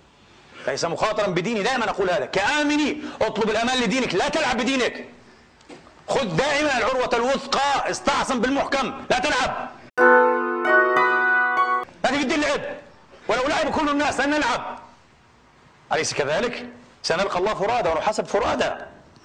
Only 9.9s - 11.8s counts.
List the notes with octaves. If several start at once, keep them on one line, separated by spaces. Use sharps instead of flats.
B3 F4 A4
F#4 D#5 F#5
F#5 B5 D6 D#6
C#6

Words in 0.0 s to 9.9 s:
ليس مخاطرا بديني دائما أقول هذا. كآمني اطلب الامان لدينك لا تلعب بدينك. خذ دائما العروة الوثقى استعصم بالمحكم. لا تلعب.